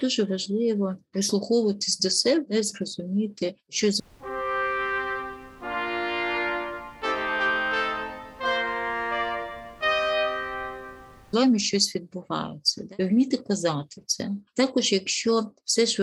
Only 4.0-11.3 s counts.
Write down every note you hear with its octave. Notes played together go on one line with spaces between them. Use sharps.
C4 G4
A#3 D4 F4
A#4
A3 C4 D#4 G4 A4
G4
A4
A#3 F4 C5
D5
C4 G4 D#5